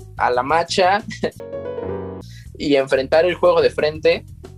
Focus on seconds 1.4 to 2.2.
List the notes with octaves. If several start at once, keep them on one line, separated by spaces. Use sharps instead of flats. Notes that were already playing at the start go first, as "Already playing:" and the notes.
Already playing: F#1 A#4 C#5
F#1 C#5
B4
A#4
F#2
G4 B4